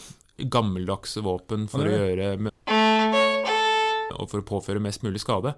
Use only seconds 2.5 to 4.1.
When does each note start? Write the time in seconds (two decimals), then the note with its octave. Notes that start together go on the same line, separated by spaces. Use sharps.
2.67 A3
3.13 C#5
3.45 A4